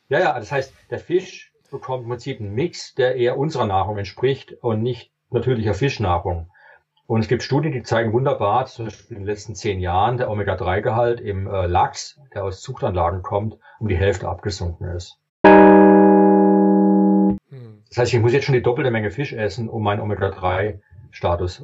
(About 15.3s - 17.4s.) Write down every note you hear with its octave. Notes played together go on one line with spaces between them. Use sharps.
G3 D#4 B4 G#5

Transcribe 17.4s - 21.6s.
Hm. Das heißt, ich muss jetzt schon die doppelte Menge Fisch essen, um meinen Omega-3-Status äh,